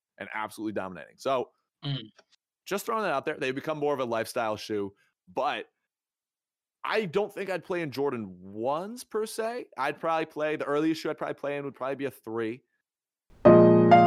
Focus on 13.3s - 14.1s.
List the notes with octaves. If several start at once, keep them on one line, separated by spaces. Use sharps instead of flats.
A#2 F3 G#3 D#5
F5